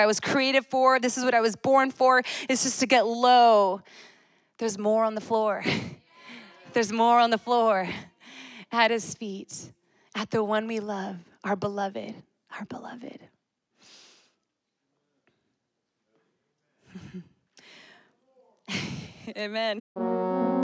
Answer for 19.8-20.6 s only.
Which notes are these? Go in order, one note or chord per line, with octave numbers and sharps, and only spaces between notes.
F#3 A#3
C4
A#3
C4